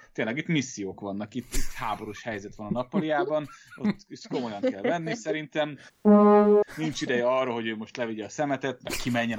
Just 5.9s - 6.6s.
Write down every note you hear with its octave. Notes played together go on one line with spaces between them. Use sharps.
G#3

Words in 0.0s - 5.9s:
tényleg itt missziók vannak, itt, itt háborús helyzet van a nappaliában, ott is komolyan kell venni, szerintem